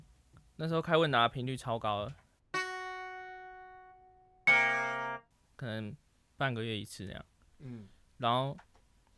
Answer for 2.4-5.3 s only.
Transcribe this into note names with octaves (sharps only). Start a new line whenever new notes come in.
F#4
C3 A#3 C#7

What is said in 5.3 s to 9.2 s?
可能半个月一次那样。嗯然后